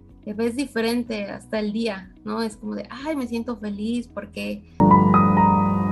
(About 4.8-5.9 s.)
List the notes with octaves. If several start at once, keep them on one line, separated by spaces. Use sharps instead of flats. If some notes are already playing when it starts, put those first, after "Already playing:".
Already playing: G2 D3 F3 A3 D4 A#5
B5
D#6
A#5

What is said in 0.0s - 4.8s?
ves diferente hasta el día, ¿no? Es como de, ay, me siento feliz porque,